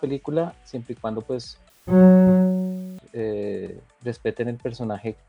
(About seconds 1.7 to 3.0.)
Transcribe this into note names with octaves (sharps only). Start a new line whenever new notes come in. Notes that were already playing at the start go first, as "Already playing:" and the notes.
F#3